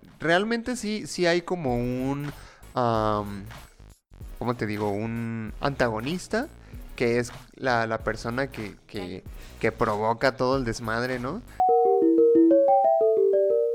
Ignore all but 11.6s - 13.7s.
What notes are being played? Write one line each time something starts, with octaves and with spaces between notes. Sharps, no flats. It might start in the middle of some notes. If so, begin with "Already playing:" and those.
Already playing: F#5
A#4
G4
E4
A#4
E4
C#5
G5
E5
A4
G4
D5
A#4